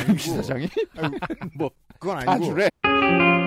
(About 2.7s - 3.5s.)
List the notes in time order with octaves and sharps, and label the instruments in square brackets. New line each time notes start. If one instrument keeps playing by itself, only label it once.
[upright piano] C#4 [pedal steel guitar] G#4
[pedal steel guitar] G4
[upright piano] F3
[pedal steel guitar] F4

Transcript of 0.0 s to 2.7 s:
아니고. 시사장이? 뭐, 그건 다 아니고.